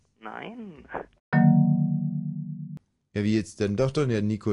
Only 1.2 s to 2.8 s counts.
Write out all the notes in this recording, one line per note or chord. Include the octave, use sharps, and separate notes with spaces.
D3 D#3 F#3 A#3